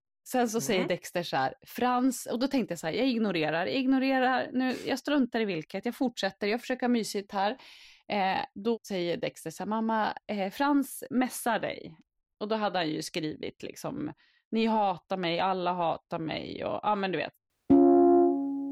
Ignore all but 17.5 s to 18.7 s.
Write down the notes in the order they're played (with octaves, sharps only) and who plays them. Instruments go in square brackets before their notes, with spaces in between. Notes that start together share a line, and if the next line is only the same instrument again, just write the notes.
[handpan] C#4 [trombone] F4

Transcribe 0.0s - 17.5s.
Sen så säger Mm. Dexter så här, Frans, och då tänkte jag så här, jag ignorerar, jag ignorerar, nu, jag struntar i vilket, jag fortsätter, jag försöker ha mysigt här. Eh, då säger Dexter så här, mamma, eh, Frans mässar dig. Och då hade han ju skrivit liksom, ni hatar mig, alla hatar mig och ja men du vet.